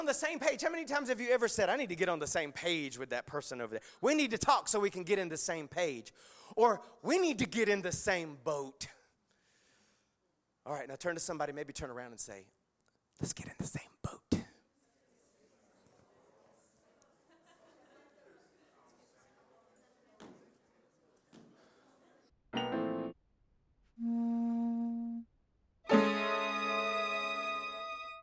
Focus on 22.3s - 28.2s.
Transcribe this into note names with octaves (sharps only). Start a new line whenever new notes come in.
B1 A#3 B3 G5 F7
A#2 E3 F3 A3 C4
A#3
G#3 C#4 A4 E5 D#6